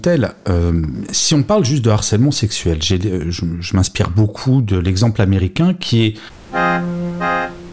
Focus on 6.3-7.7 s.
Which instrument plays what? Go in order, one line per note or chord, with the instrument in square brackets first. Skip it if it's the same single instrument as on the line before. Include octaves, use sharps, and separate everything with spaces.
[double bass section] F3 [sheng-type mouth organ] C4 F4 G#4 C5 D#5
[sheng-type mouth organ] C4 F4 G#4 C5 D#5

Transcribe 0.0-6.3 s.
telle. Euh, si on parle juste de harcèlement sexuel, euh, je, je m'inspire beaucoup de l'exemple américain qui est